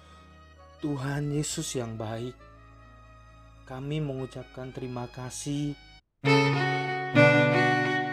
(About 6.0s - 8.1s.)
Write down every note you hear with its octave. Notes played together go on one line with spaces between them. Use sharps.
C#3 A4
F#4
B2 D3 D4
F#4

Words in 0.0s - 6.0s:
Tuhan Yesus yang baik, kami mengucapkan terima kasih